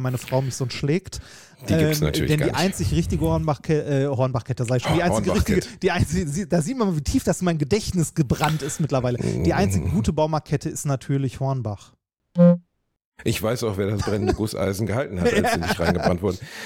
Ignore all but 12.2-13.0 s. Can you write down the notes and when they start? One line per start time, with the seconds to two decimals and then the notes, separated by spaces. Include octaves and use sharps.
12.39 F3